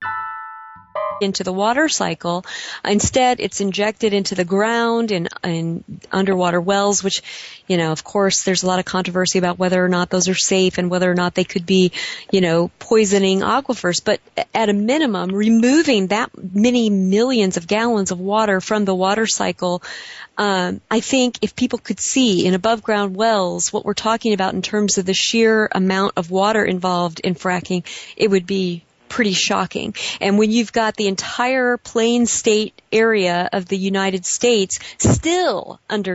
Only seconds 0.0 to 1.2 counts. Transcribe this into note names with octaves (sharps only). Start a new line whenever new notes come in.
A5 B5 E6 F#6 A6
D5 D#5 G#5 B5 C6 D6